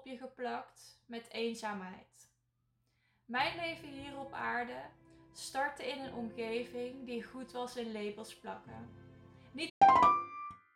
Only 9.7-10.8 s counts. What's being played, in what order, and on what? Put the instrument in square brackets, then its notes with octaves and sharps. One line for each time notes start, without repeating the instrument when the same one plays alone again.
[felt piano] G5
C6
B5
D6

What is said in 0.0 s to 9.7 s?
op je geplakt met eenzaamheid. Mijn leven hier op aarde startte in een omgeving die goed was in labels plakken. Niet